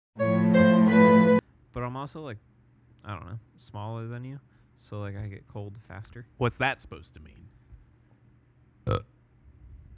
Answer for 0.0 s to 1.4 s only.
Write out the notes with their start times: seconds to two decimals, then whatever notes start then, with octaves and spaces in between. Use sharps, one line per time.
0.19 A2 F3 A3 C#5
0.54 C5
0.88 B4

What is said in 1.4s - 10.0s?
But I'm also like, I don't know, smaller than you, so like I get cold faster. What's that supposed to mean?